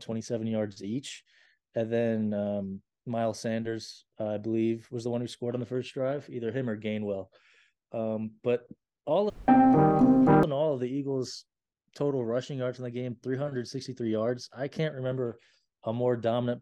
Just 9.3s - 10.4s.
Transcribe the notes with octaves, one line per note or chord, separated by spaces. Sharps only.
C3 G5
D#3 G3
C3
D#3 G3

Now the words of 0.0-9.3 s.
27 yards each, and then um, Miles Sanders, I believe, was the one who scored on the first drive, either him or Gainwell. Um, but all